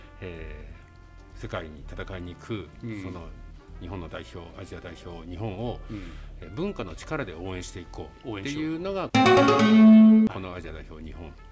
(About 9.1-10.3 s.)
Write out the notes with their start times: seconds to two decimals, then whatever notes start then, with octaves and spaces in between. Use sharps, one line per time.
9.15 C4
9.26 F#4
9.37 C#4
9.48 G#4
9.59 A3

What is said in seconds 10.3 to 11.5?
このアジア代表日本